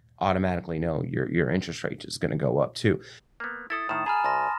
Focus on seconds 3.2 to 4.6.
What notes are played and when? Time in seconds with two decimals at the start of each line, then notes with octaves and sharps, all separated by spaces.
3.40 A#3 B3
3.70 E4 A4 D#6 A6
3.89 A2 D#3 E7
4.06 G#4 G#5 A#5 B5 F6
4.24 C2 A5 C6 A#6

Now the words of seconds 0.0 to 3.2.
automatically know your your interest rate is going to go up too.